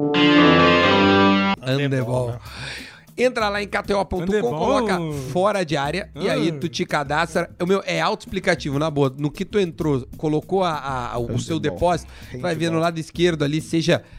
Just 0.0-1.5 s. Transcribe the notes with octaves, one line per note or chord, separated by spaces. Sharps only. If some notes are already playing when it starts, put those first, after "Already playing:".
Already playing: D3
F3
F2 E3
F3
G2 G3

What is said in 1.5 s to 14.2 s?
Handebol. né? Entra lá em KTO.com, coloca fora de área e Ah. aí tu te cadastra. O meu é autoexplicativo, na boa. No que tu entrou, colocou a- a- o seu Handebol. depósito, tu vai ver no lado esquerdo ali, seja